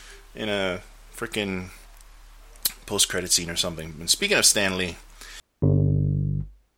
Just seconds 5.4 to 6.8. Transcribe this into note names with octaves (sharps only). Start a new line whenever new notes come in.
G1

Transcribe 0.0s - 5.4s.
in a freaking post credit scene or something. And speaking of Stan Lee,